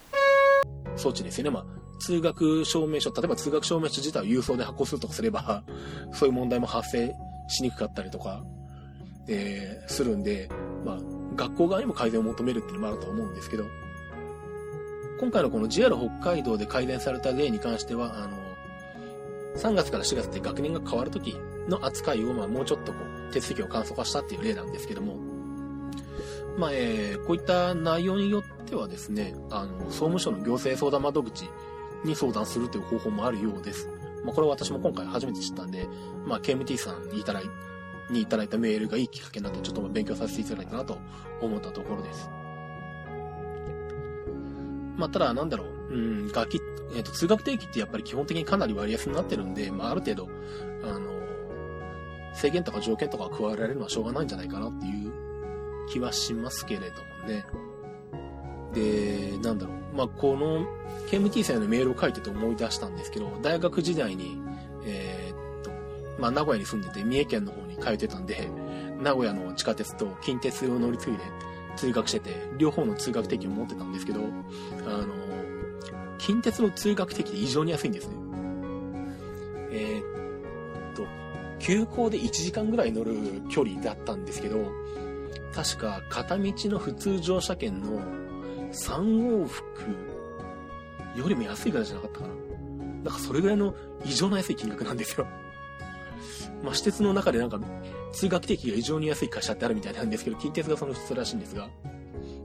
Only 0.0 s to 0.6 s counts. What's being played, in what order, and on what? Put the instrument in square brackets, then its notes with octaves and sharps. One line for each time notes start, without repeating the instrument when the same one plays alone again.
[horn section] C#5